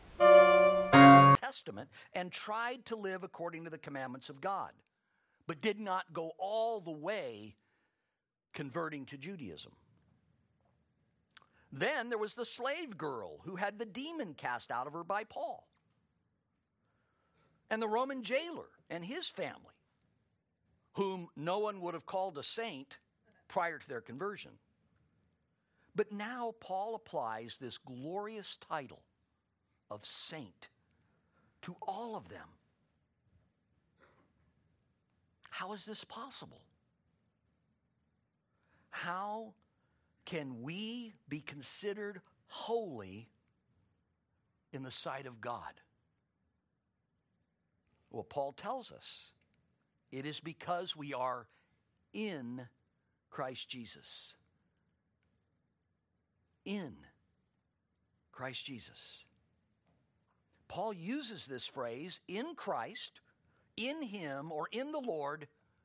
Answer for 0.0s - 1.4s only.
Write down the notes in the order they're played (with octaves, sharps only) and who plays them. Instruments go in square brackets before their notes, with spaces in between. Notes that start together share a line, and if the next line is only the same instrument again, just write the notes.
[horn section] F#3 F4 D5
[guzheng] C#3 C#5 A#5 [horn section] F#3 C5 F5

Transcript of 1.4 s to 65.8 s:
Testament and tried to live according to the commandments of God, but did not go all the way converting to Judaism. Then there was the slave girl who had the demon cast out of her by Paul, and the Roman jailer and his family, whom no one would have called a saint prior to their conversion. But now Paul applies this glorious title of saint to all of them. How is this possible? How can we be considered holy in the sight of God? Well, Paul tells us it is because we are in Christ Jesus. In Christ Jesus. Paul uses this phrase, in Christ, in Him, or in the Lord,